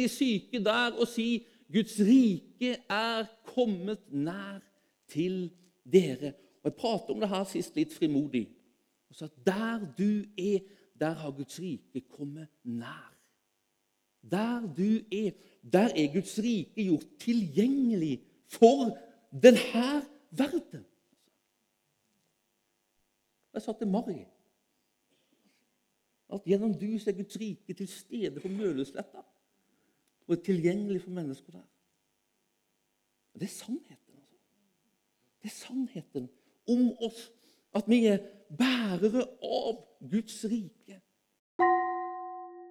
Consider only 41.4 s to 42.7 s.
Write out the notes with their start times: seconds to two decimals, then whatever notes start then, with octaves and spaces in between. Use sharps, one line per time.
41.59 F4 F#5 C6 A#6